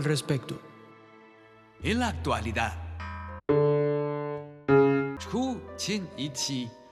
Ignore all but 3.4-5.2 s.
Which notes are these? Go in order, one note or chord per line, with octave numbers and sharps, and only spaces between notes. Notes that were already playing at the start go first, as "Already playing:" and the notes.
D3
C#3